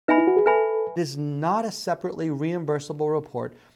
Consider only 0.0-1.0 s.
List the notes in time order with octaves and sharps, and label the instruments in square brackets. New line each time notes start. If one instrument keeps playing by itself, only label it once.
[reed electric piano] D#4 [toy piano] B4 E5 G#5 B5
[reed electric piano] E4
F#4
G#4
[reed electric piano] A4 [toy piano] B4 E5 G#5 B5